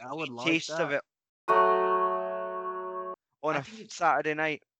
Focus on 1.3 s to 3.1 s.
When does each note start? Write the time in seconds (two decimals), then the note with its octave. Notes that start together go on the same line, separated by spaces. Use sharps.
1.48 F#3 A3 F#4 D#6